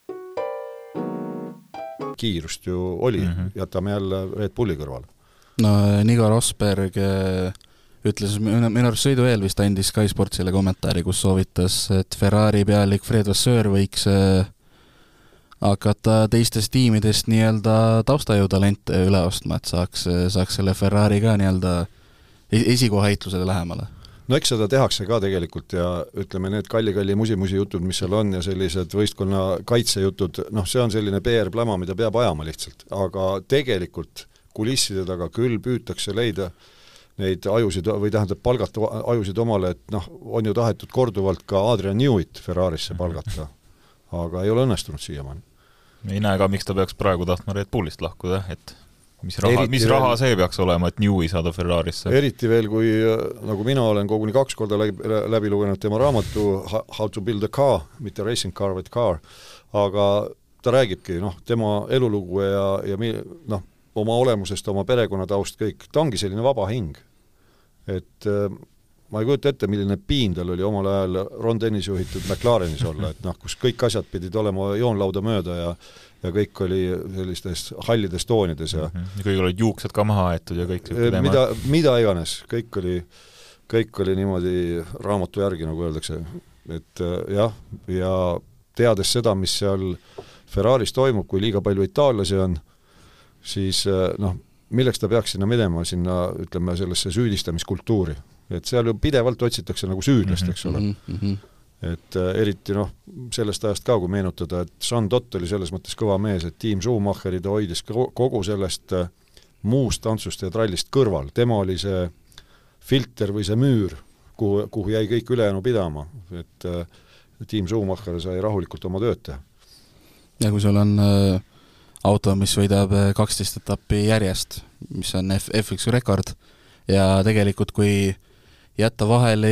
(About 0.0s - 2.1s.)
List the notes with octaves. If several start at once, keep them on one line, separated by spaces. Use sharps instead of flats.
F#4
A#4 C5 D5 G5 B5
D#3 F#3 G#3 A#3 B3
E5 G5
D3 C4 G#4 C#6